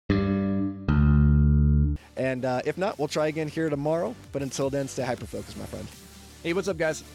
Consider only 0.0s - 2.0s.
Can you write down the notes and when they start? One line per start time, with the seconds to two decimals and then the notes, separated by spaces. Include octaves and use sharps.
0.10 G2
0.89 D2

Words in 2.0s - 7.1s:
And uh, if not, we'll try again here tomorrow. But until then, stay hyper focused, my friend. Hey, what's up, guys?